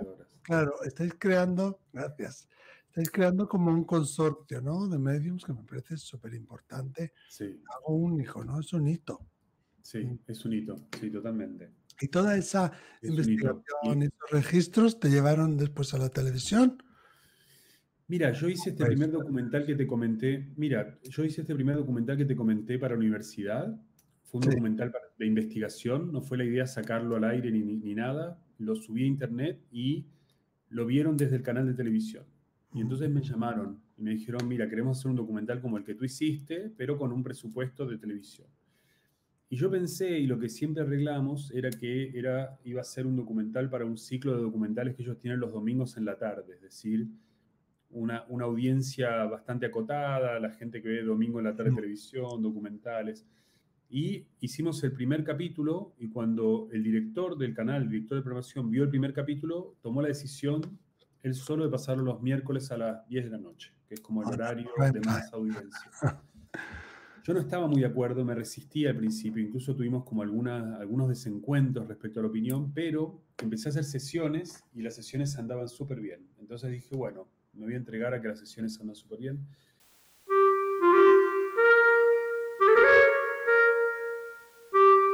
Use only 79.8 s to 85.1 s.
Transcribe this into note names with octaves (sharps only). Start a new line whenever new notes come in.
G4
F4
G4
A#4
G4
A4
A#4
C#5
A#4
G4